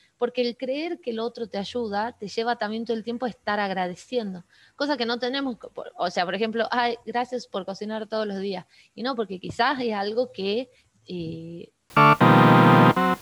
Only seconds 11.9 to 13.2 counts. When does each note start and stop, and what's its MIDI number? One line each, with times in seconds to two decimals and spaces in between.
11.97 12.13 50
11.97 12.13 57
11.97 12.13 76
11.97 12.13 85
11.97 12.13 86
11.97 12.13 89
12.21 12.91 47
12.21 12.91 51
12.21 12.91 53
12.21 12.91 55
12.21 12.91 58
12.21 12.91 60
12.97 13.14 54
12.97 13.14 60